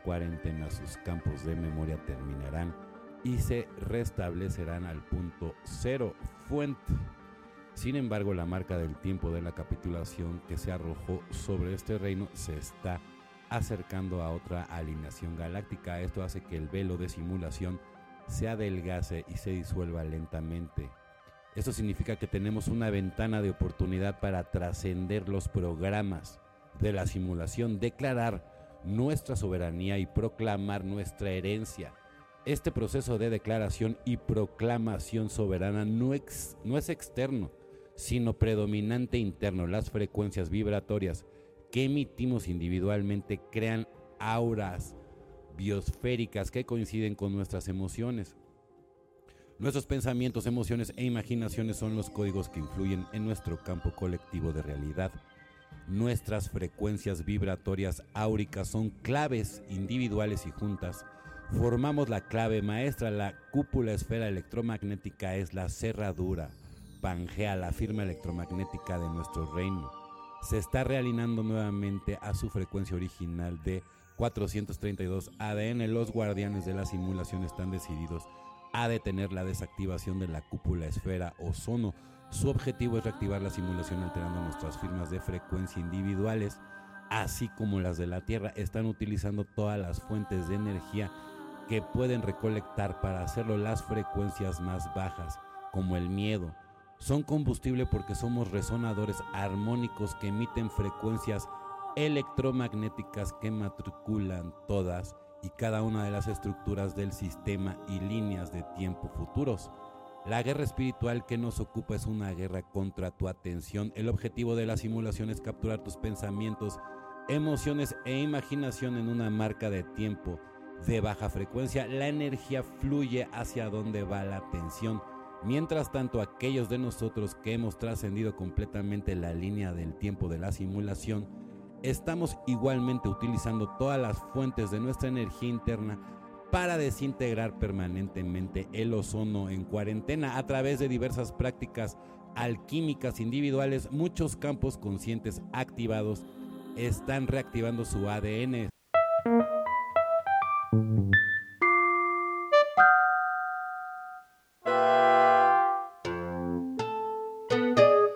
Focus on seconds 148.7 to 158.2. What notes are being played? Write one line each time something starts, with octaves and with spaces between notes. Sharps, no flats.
E5
A#3
D#5
B5
E5
G5
D6
A2
G2
A6
F4 D6 C7
D5
F#5 D#6 F6 G6
A#2 F4 G4 B4 E5
F2
A4
B3 A4
G#4 D5 D#5